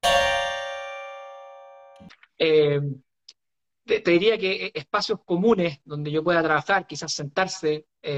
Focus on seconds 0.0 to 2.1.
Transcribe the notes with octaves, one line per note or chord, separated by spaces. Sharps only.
C#5 D5 F5 G5 A#5 D6